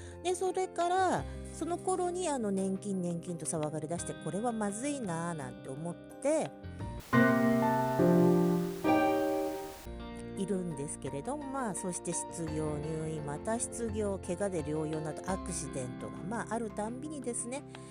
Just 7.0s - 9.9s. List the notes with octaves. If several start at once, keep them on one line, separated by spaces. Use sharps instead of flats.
C3 A#3 C6 F#6 A#6
A5
F3 D4 G4
D#4 G4 C#5 G5